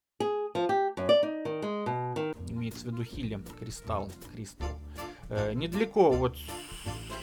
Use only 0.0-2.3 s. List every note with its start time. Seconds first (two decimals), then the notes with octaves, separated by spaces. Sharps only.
0.20 G#4
0.55 F3
0.69 G4
0.97 F#2
1.09 D5
1.23 D#4
1.45 D#3
1.62 G#3
1.86 B2
2.16 D#3